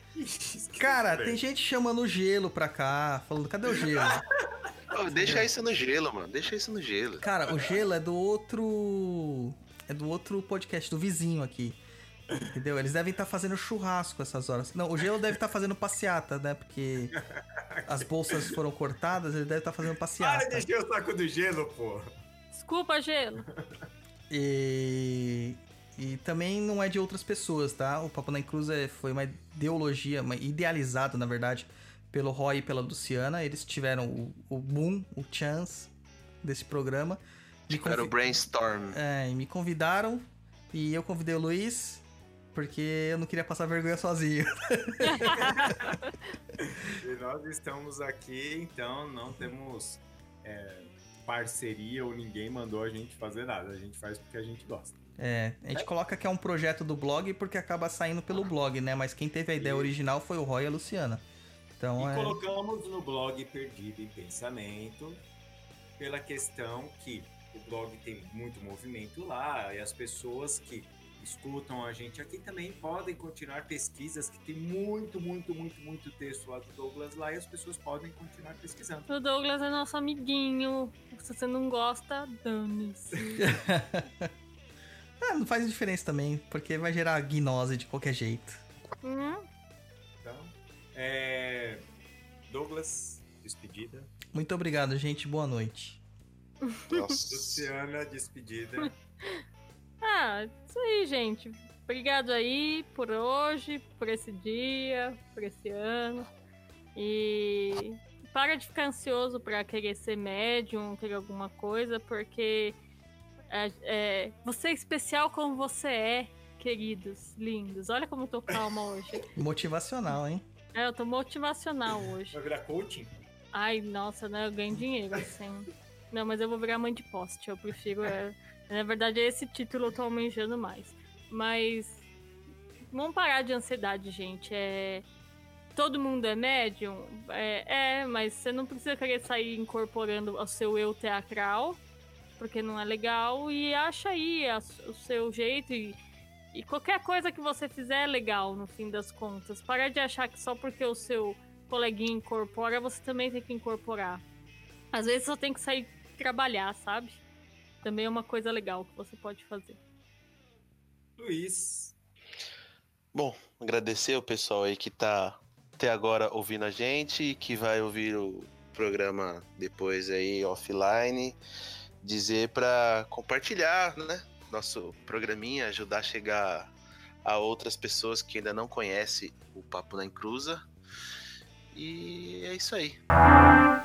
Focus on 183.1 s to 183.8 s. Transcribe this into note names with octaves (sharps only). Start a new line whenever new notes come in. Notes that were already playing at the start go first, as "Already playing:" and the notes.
Already playing: E2 C#3 E3
C4 D4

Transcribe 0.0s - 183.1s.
Cara, tem gente chamando gelo pra cá, falando, cadê o gelo? Ô, deixa isso no gelo, mano. Deixa isso no gelo. Cara, o gelo é do outro. É do outro podcast, do vizinho aqui. Entendeu? Eles devem estar fazendo churrasco essas horas. Não, o gelo deve estar fazendo passeata, né? Porque as bolsas foram cortadas, ele deve estar fazendo Para passeata. de encher o saco do gelo, pô. Desculpa, gelo. E. E também não é de outras pessoas, tá? O Papo na Cruz é- foi uma ideologia, uma idealizado, na verdade, pelo Roy e pela Luciana. Eles tiveram o, o boom, o chance desse programa. Me Era o convi- brainstorm. É, e me convidaram e eu convidei o Luiz porque eu não queria passar vergonha sozinho. E nós estamos aqui, então não temos é, parceria ou ninguém mandou a gente fazer nada. A gente faz porque a gente gosta. É, a gente coloca que é um projeto do blog porque acaba saindo pelo blog, né? Mas quem teve a ideia Isso. original foi o Roy e a Luciana. Então E é. colocamos no blog Perdido em Pensamento pela questão que o blog tem muito movimento lá e as pessoas que escutam a gente aqui também podem continuar pesquisas que tem muito, muito, muito, muito texto lá do Douglas lá e as pessoas podem continuar pesquisando. O Douglas é nosso amiguinho. Se você não gosta, dane-se. Ah, não faz diferença também, porque vai gerar gnose de qualquer jeito. Hum, Então, é... Douglas, despedida. Muito obrigado, gente. Boa noite. Nossa. Luciana, despedida. Ah, isso aí, gente. Obrigado aí por hoje, por esse dia, por esse ano. E para de ficar ansioso para querer ser médium, querer alguma coisa, porque é, é, você é especial como você é, queridos, lindos. Olha como eu tô calma hoje. Motivacional, hein? É, eu tô motivacional hoje. Vai virar coaching? Ai, nossa, né? Eu ganho dinheiro, assim. Não, mas eu vou virar mãe de poste. Eu prefiro. é, Na verdade, é esse título eu tô almejando mais. Mas. Vamos parar de ansiedade, gente. É. Todo mundo é médium? É, é, mas você não precisa querer sair incorporando o seu eu teatral, porque não é legal. E acha aí a- o seu jeito. E, e qualquer coisa que você fizer é legal, no fim das contas. Para de achar que só porque o seu coleguinha incorpora, você também tem que incorporar. Às vezes só tem que sair trabalhar, sabe? Também é uma coisa legal que você pode fazer. Luiz. Bom, agradecer o pessoal aí que tá até agora ouvindo a gente e que vai ouvir o programa depois aí offline. Dizer para compartilhar, né? Nosso programinha, ajudar a chegar a outras pessoas que ainda não conhecem o Papo na Encruza. E é isso aí.